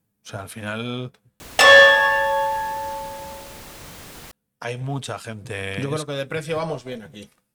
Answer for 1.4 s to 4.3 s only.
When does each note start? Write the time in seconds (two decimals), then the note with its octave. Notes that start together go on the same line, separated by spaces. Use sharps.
1.59 C#5 A5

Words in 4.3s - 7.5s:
hay mucha gente. Yo creo que de precio vamos bien aquí.